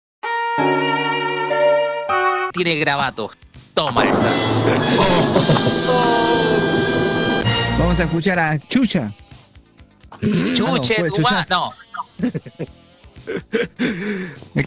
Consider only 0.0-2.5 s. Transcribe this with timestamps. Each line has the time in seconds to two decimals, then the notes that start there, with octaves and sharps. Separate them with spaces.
0.23 A#4
0.58 D3 C#4 F#4 D#5 G#5 A5
1.50 A#4 D5 F5
2.09 F#4 G5 D#6 E6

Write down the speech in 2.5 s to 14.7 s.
tiene gravatos. Toma esa. Vamos a escuchar a Chucha. Chuche, ma- chucha. No, El